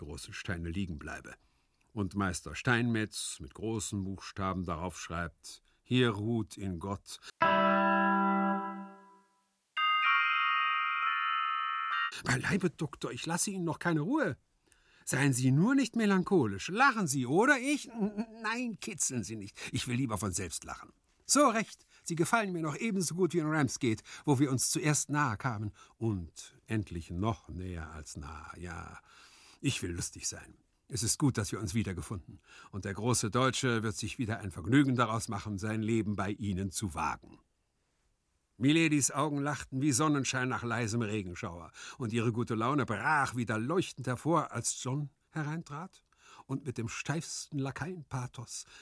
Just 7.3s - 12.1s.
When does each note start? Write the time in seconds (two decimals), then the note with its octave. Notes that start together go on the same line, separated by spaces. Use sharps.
7.42 G3 E4
9.77 D#6 G6 C7 F7
10.02 C#6 E6 F6 A#6 D7 D#7
11.03 E6 A6
11.91 D6 F6 G6 A#6 F7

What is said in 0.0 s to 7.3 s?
großen Steine liegen bleibe. Und Meister Steinmetz mit großen Buchstaben darauf schreibt: Hier ruht in Gott.